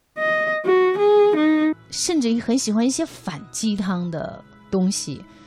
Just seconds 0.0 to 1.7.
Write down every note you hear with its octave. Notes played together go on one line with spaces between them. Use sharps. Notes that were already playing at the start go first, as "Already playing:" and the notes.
D#5
F#4
G#4
D#4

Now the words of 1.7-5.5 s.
甚至于很喜欢一些反鸡汤的东西，